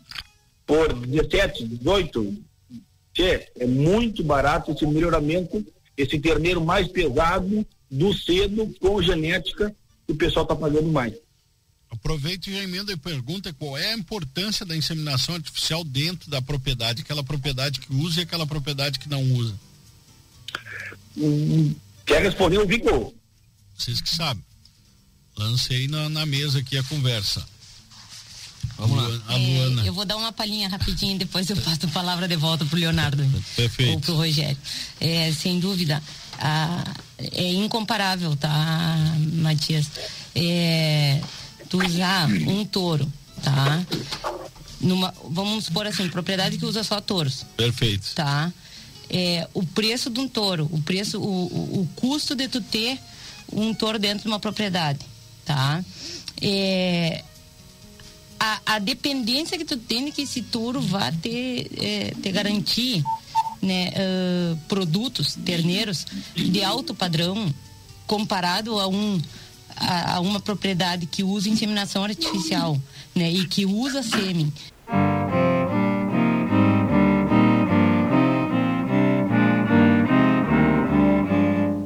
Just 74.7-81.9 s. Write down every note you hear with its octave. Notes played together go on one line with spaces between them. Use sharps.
G2 D3 G3 A#3
C3 F3 C4
A#2 G3 D4
C3 F3 A#3 D#4
G#2 G3 C4 D#4
D#2 D3 G3 D4
A#2 G3 C4 D#4
G2 F3 A#3 D4
C3 F3 C4 D#4
A#2 F3 C4
C3 G3 D4
A#2 F3 G#3 D4
G2 D#3 A#3 D4
C3 F3 G#3 C4 D#4
D2 C3 D#3 G3 A#3
D2 D3 G3 D4
G2 F3 G#3 D4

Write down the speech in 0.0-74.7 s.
Por 17, 18, que é muito barato esse melhoramento, esse terneiro mais pesado do cedo com genética que o pessoal está pagando mais. Aproveito e já emenda e pergunta qual é a importância da inseminação artificial dentro da propriedade, aquela propriedade que usa e aquela propriedade que não usa. Hum, quer responder o Vico? Vocês que sabem. Lancei na, na mesa aqui a conversa. Vamos lá. A Luana. É, eu vou dar uma palhinha rapidinho, depois eu passo a palavra de volta pro Leonardo. Perfeito. Ou pro Rogério. É, sem dúvida, a, é incomparável, tá, Matias? É, tu usar um touro, tá? Numa, vamos supor assim, propriedade que usa só touros. Perfeito. Tá? É, o preço de um touro, o preço, o, o, o custo de tu ter um touro dentro de uma propriedade, tá? É, a, a dependência que tu tem que esse touro vá ter, é, te garantir né, uh, produtos terneiros de alto padrão comparado a um a, a, uma propriedade que usa inseminação artificial, né, e que usa sêmen